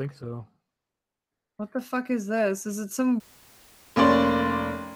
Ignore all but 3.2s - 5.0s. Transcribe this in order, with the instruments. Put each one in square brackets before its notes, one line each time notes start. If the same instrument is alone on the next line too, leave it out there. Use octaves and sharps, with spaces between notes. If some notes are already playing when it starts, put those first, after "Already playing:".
[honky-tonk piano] F1 A#3 C#4 D5 C6